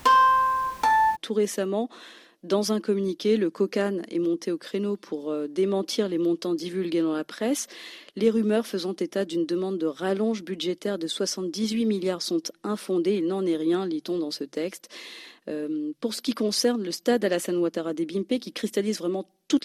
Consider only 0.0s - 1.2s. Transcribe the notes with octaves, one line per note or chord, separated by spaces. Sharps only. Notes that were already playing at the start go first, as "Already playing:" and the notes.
C5
A5